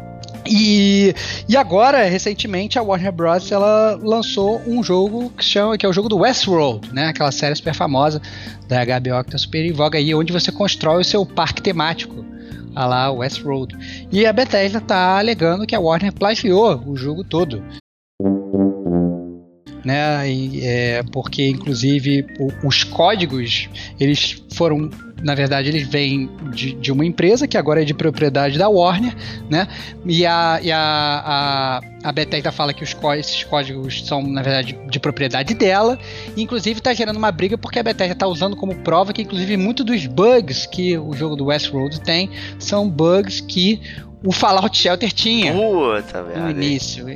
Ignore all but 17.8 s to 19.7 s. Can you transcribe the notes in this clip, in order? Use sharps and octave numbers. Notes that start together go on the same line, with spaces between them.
G2
G2
F2